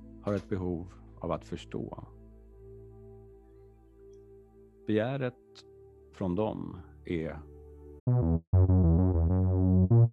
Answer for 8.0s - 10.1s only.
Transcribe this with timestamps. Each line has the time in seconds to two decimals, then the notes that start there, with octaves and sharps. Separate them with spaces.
8.07 B2
8.22 E2
8.53 F#2
8.68 F#2
8.83 E2
8.98 F#2
9.14 E2
9.29 F#2
9.90 A#2